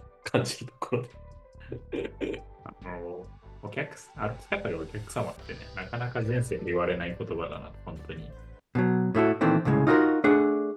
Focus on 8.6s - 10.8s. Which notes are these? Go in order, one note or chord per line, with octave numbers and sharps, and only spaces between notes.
B2 D#3 F#3
A2 A3 E4 F#4
A#2 D#3 E3 A3 C4
C2 A2 C#3 G#3
D#4 F4 F#4 G#4 A#4
A3 D4 G#4 F#5